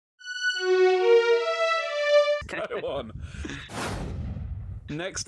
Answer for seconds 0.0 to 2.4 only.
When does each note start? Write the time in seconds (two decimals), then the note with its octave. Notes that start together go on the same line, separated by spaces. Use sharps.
0.18 F#6
0.53 F#4
0.92 A#4
1.28 E5
1.75 D5